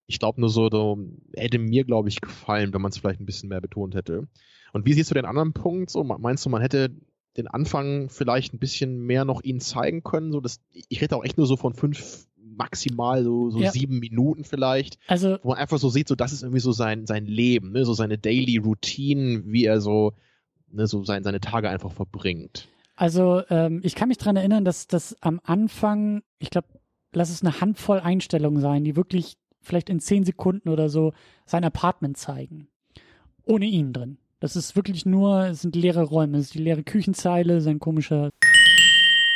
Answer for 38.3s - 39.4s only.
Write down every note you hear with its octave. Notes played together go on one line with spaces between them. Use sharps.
A#6
F#7
G7
F7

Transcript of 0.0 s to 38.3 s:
Ich glaube nur so, so, hätte mir, glaube ich, gefallen, wenn man es vielleicht ein bisschen mehr betont hätte. Und wie siehst du den anderen Punkt? So, meinst du, man hätte den Anfang vielleicht ein bisschen mehr noch ihnen zeigen können? So, dass, ich rede auch echt nur so von fünf maximal so, so ja. sieben Minuten vielleicht, also, wo man einfach so sieht, so das ist irgendwie so sein, sein Leben, ne? so seine Daily Routine, wie er so, ne, so sein, seine Tage einfach verbringt. Also ähm, ich kann mich dran erinnern, dass das am Anfang, ich glaube, lass es eine Handvoll Einstellungen sein, die wirklich vielleicht in zehn Sekunden oder so sein Apartment zeigen. Ohne ihn drin. Das ist wirklich nur, es sind leere Räume, es ist die leere Küchenzeile, sein komischer,